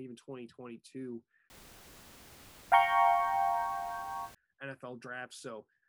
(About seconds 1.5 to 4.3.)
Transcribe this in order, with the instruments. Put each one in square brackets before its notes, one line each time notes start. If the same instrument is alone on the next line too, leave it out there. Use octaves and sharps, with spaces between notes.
[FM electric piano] F5 G5 A#5 C#6 G6